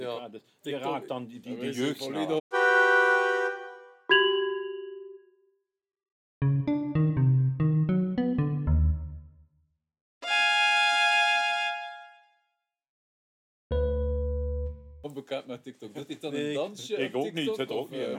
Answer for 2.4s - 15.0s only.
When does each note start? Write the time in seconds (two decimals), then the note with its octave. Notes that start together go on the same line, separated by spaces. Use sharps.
2.53 F#4 G4 B4 G5
4.09 F#4 G4 G#6 F7 F#7
6.42 C#3
6.68 D4
6.95 D#3
7.17 C3
7.60 D#3
7.89 F#3
8.18 B3
8.38 D3
8.67 D#2
10.24 F5 G#5
13.71 D2 B4